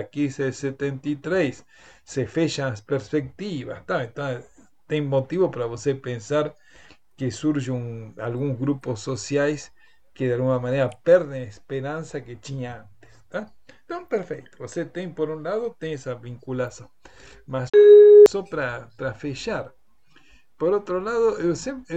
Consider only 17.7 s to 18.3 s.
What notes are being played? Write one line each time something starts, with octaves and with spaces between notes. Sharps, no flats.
G#4